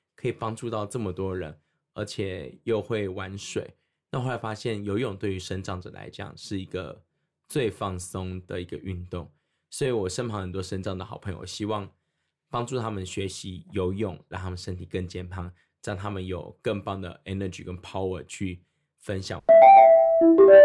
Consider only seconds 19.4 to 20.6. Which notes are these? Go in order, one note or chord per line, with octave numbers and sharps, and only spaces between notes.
E5
G5
E5
E4
G4
D5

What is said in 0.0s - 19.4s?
可以帮助到这么多人，而且又会玩水。那后来发现，游泳对于身障者来讲是一个最放松的一个运动，所以我身旁很多身障的好朋友，希望帮助他们学习游泳，让他们身体更健康，让他们有更棒的 energy 跟 power 去 分享。